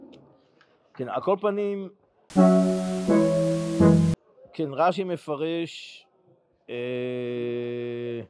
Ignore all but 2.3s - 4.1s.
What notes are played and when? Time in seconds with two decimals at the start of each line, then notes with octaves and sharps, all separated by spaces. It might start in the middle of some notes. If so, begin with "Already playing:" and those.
2.36 F#3 C#4 F#4 E5
3.08 E3 G#3 E4 C#5
3.79 F#2 E3 G#3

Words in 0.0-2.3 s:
כן, על כל פנים,